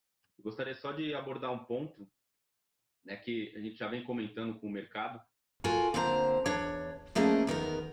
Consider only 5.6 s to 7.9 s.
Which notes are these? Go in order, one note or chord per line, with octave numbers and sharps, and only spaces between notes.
F4 F#4 A4 A#4 G#5
A#2 D3 C4 C5 C#5 A#5
E2 D4 C#5
F3 A3 A#3 C#4 G#4 D#5
E2 D#3 B3 A#4